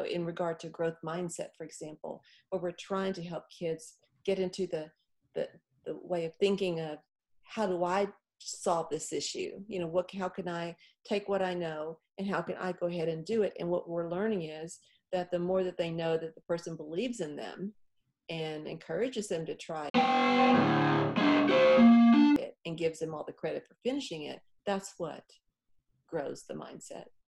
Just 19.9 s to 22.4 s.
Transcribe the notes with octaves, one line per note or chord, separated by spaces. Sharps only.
B3 G5
D2 A2
G#3 D4
F#4 C5
A#3
D4